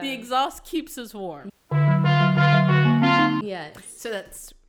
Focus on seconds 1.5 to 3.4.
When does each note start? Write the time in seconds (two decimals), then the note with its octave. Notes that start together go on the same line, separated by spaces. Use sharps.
1.71 D3 E4
1.88 F#3
2.04 D3 F4
2.20 F#3
2.37 D3 F4
2.53 F#3
2.69 D3 F#4
2.85 A#3
3.02 C4 F4
3.19 D#4